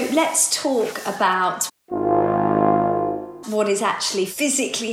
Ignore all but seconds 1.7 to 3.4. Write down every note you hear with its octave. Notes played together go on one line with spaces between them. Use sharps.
G#1 F4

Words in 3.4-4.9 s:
what is actually physically